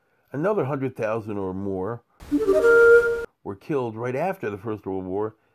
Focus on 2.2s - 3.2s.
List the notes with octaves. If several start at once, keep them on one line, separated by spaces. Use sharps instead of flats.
D4
A4
G4
D#5
A#4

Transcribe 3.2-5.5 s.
were killed right after the First World War,